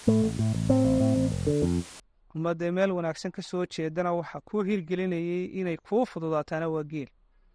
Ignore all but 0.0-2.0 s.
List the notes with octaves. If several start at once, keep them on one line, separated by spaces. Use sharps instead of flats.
A2 A3
A1
A2
A1
A2 C4
A1
A2
A1
F1
D3
F2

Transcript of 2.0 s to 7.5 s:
ama dee meel wanaagsan ka soo jeedana waxaa kuu hirgelinayey inay kuu fududaataana waa geel.